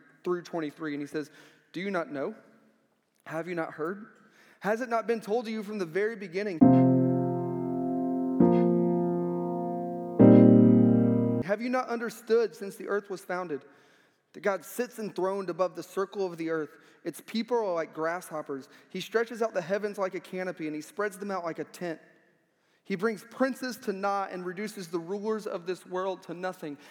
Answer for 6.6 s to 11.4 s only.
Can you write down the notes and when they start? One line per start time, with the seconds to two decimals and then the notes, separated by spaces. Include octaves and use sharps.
6.61 C3 F3 C4 F4
8.40 F3 A#3 F4
10.19 A#2 G3 C4 D#4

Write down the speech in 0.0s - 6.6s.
through 23, and he says, Do you not know? Have you not heard? Has it not been told to you from the very beginning?